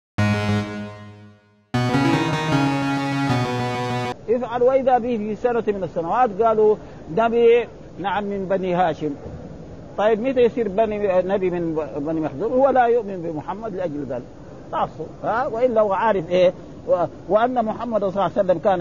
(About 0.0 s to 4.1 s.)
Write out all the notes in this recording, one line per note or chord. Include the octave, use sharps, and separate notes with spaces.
G#2 G#3
B2 B3
C#3 C#4
E4
D#3 D#4
D#3 D#4
C#3 C#4
B2 B3